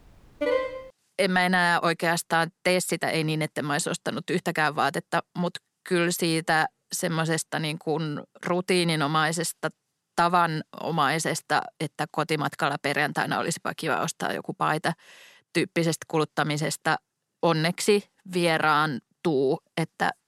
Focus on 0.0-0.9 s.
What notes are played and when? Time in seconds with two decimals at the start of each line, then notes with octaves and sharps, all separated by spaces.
0.41 D4
0.46 B4
0.51 C5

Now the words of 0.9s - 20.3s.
en mä enää oikeastaan tee sitä, ei niin, että mä olisi ostanut yhtäkään vaatetta, mutta kyllä siitä semmoisesta niin kuin rutiininomaisesta tavanomaisesta, että kotimatkalla perjantaina olisipa kiva ostaa joku paita tyyppisestä kuluttamisesta onneksi vieraan tuu, että